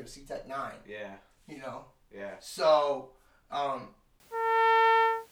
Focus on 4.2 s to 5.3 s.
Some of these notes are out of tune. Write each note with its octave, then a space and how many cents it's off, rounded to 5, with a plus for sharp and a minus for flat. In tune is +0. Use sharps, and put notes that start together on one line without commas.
A4 +45